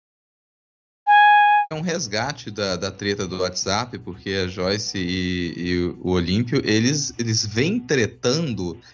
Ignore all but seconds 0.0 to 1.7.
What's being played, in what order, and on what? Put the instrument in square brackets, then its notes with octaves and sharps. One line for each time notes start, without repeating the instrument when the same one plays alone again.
[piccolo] G#5